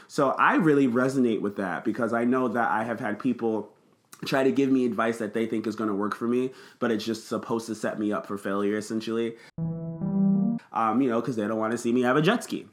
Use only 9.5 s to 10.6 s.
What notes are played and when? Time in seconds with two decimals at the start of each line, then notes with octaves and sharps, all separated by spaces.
9.58 E3
10.01 G3
10.35 A#3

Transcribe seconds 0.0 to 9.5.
So I really resonate with that because I know that I have had people try to give me advice that they think is going to work for me, but it's just supposed to set me up for failure, essentially.